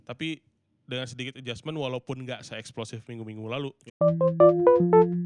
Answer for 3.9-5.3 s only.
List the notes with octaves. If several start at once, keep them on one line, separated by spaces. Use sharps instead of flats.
E3 D5
C5
F4 D5
B4
F3
A4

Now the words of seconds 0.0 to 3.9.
tapi dengan sedikit adjustment walaupun nggak se-eksplosif minggu-minggu lalu, Iya.